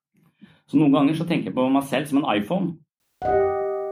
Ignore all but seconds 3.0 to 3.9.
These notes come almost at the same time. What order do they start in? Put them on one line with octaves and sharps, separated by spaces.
F#5 D#5 G4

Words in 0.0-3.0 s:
Så noen ganger så tenker jeg på meg selv som en iPhone.